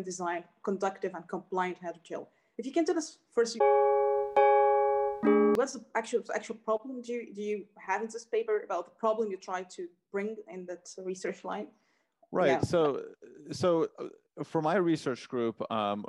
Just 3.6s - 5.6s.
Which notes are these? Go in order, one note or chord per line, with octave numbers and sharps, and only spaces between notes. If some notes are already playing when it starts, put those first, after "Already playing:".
Already playing: G#4 C#5 G#5
G#4 C#5 G#5
A3 D4 G#4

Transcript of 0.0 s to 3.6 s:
design conductive and compliant hydrogel, if you can tell us first,